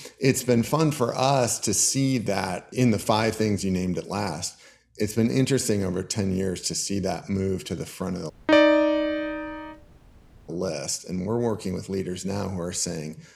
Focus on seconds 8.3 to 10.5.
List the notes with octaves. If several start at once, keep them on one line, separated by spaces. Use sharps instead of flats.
D#4 D5